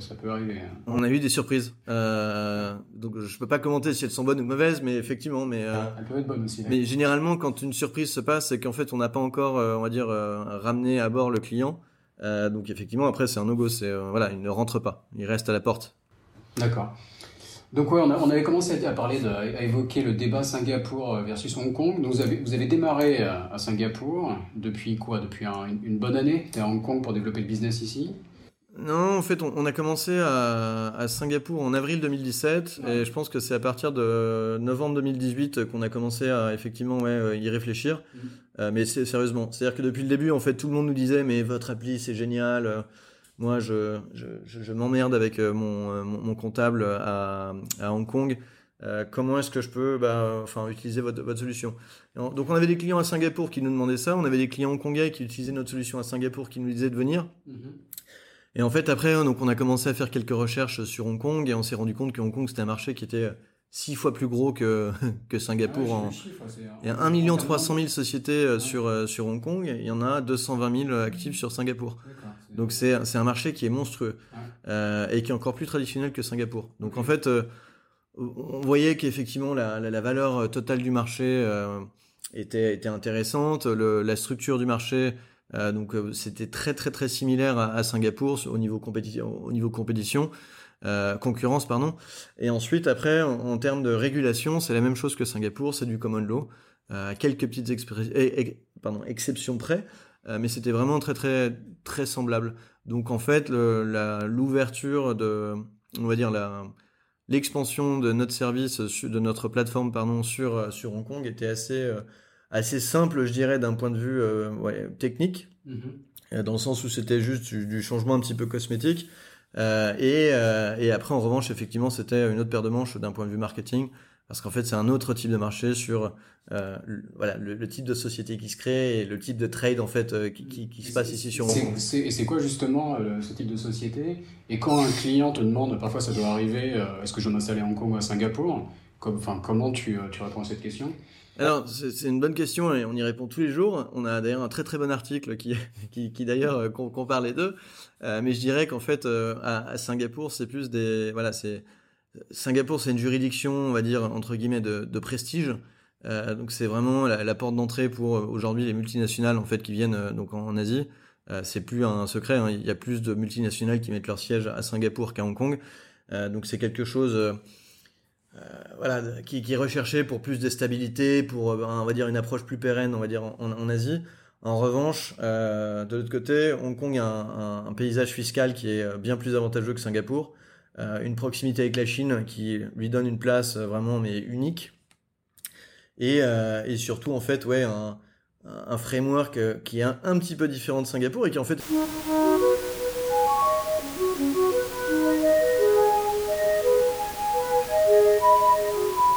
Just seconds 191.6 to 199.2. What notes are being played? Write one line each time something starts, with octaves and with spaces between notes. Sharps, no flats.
D#4
D#4
D#4
F#4
B4
B4
B4
B4
G#5
C#6
D#5
D#5
C#4
F#4
C#4
F#4
B4
B4
D#4
D#5
D#5
B4
G#4
G#5
G#4
G#4
D#5
G#4
B4
G#5
G#5
G#5
B4
G#5
D#5
G#4
D#5
B5
D#5
G#4
F#4
B5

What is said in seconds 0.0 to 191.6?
Ça peut arriver. Hein. On a eu des surprises. Euh, donc, je peux pas commenter si elles sont bonnes ou mauvaises, mais effectivement, mais. Euh, elles peuvent être bonnes aussi. Mais généralement, quand une surprise se passe, c'est qu'en fait, on n'a pas encore, euh, on va dire, euh, ramené à bord le client. Euh, donc, effectivement, après, c'est un no-go. C'est voilà, il ne rentre pas. Il reste à la porte. D'accord. Donc ouais, on, on, avait commencé à parler, de, à évoquer le débat Singapour versus Hong Kong. Donc vous avez, vous avez démarré à Singapour depuis quoi? Depuis une bonne année. Tu es à Hong Kong pour développer le business ici? Non, en fait, on, a commencé à, à, Singapour en avril 2017 et je pense que c'est à partir de novembre 2018 qu'on a commencé à effectivement ouais, euh, y réfléchir. Mm. Euh, mais c'est sérieusement, c'est-à-dire que depuis le début, en fait, tout le monde nous disait mais votre appli c'est génial. Euh, moi, je je, je, m'emmerde avec mon, mon, comptable à, à Hong Kong. comment est-ce que je peux bah, enfin utiliser votre, votre solution? Donc on avait des clients à Singapour qui nous demandaient ça, on avait des clients hongkongais qui utilisaient notre solution à Singapour qui nous disaient de venir. Mm-hmm. Et en fait, après, hein, donc on a commencé à faire quelques recherches sur Hong Kong et on s'est rendu compte que Hong Kong c'était un marché qui était six fois plus gros que que Singapour. en... il y a 1 million 300 000 sociétés euh, sur euh, sur Hong Kong. il y en a 220 000 actifs sur Singapour. Donc c'est c'est un marché qui est monstrueux euh, et qui est encore plus traditionnel que Singapour. Donc en fait, euh, on voyait qu'effectivement la, la, la, valeur totale du marché était était intéressante. Le, la structure du marché euh, donc euh, c'était très très très similaire à, Singapour au niveau compétition, au niveau compétition, euh, concurrence pardon. Et ensuite après en, termes de régulation, c'est la même chose que Singapour, c'est du common law, euh, quelques petites pardon, exceptions près, euh, mais c'était vraiment très très très semblable. Donc en fait l'ouverture de, on va dire la l'expansion de notre service, de notre plateforme pardon sur sur Hong Kong était assez assez simple, je dirais, d'un point de vue euh, ouais, technique, mhm. euh, dans le sens où c'était juste du, changement un petit peu cosmétique. Euh, et, euh, et après, en revanche, effectivement, c'était une autre paire de manches d'un point de vue marketing, parce qu'en fait, c'est un autre type de marché sur euh, voilà le, type de société qui se crée et le type de trade en fait qui, qui, qui se passe ici sur Hong Kong. Et c'est quoi justement ce type de société? Et quand un client te demande, parfois ça doit arriver, est-ce que je veux m'installer à Hong Kong ou à Singapour? Comme, enfin, comment tu, tu réponds à cette question? Alors, c'est une bonne question et on y répond tous les jours. On a d'ailleurs un très très bon article qui, qui, qui d'ailleurs euh, compare les deux. Euh, mais je dirais qu'en fait, euh, à, Singapour, c'est plus des... Voilà, c'est... Singapour, c'est une juridiction, on va dire, entre guillemets, de, de prestige. Euh, donc c'est vraiment la, porte d'entrée pour aujourd'hui les multinationales en fait qui viennent donc en, Asie. c'est plus un secret, hein. il y a plus de multinationales qui mettent leur siège à Singapour qu'à Hong Kong. donc c'est quelque chose euh, voilà, qui, qui, est recherché pour plus de stabilité, pour euh, on va dire une approche plus pérenne, on va dire en, en Asie. En revanche, euh, de l'autre côté, Hong Kong a un, un, paysage fiscal qui est bien plus avantageux que Singapour, euh, une proximité avec la Chine qui lui donne une place vraiment mais unique, et, euh, et surtout en fait ouais un, un framework qui est un, un, petit peu différent de Singapour et qui en fait